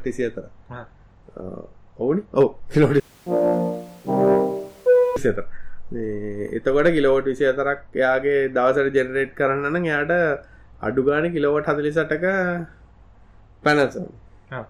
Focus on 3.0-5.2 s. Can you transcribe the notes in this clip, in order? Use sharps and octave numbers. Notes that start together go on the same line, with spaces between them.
F3 A#3 D4
C3 D#3 G3
B4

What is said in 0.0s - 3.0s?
විසි අතර ඔවුනි? ඔව කිලෝටි